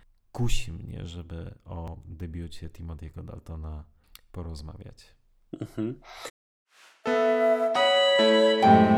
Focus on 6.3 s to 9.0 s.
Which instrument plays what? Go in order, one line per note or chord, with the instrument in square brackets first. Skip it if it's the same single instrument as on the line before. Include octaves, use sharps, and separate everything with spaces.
[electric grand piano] B3 A4 [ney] E5
[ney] C#5 [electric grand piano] F#5 D#6 [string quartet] B5
[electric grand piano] A3 E4
[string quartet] F#2 A2 C3 [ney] G#3 [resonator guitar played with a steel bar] G5